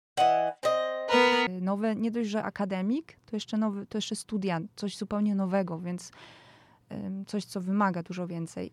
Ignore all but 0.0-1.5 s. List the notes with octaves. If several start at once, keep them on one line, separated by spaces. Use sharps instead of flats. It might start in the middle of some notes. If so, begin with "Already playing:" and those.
E3 D#5 F#5
C4 D#5
B3 A#4 B4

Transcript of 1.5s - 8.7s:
Nowe, nie dość, że akademik, to jeszcze, nowy, to jeszcze studia, coś zupełnie nowego, więc coś, co wymaga dużo więcej.